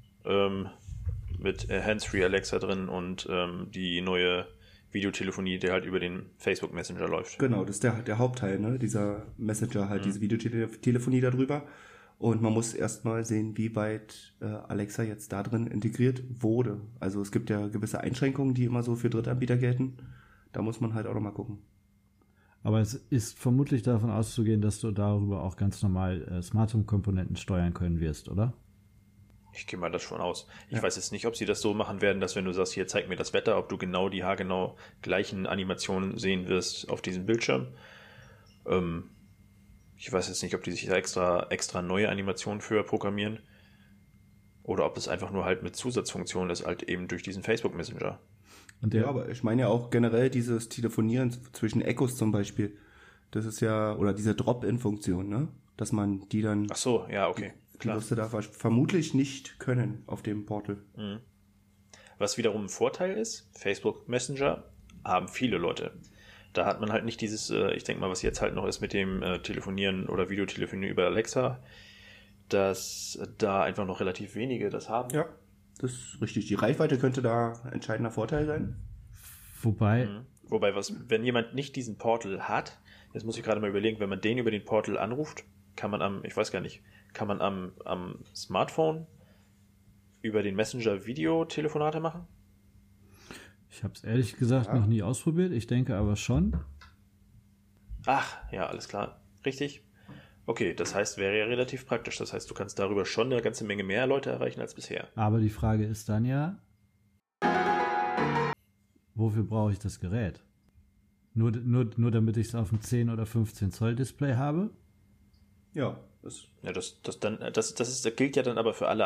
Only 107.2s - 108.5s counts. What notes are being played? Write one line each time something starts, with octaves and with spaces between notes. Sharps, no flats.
F2 F3 G#3 B3 F4 G#4
F#4
G#4
B4
D2 D3 F#3 A#3 B4
A#4